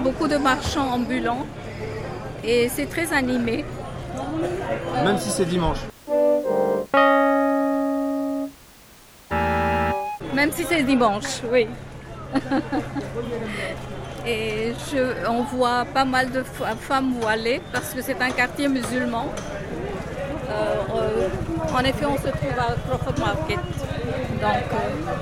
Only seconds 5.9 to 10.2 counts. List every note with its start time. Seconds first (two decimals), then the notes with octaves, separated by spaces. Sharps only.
6.09 B3 D4
6.45 D2 G#2 G3 G4 A#4 C5
6.94 C#4 D#5
9.31 E2 G3 A3 A#3 G#5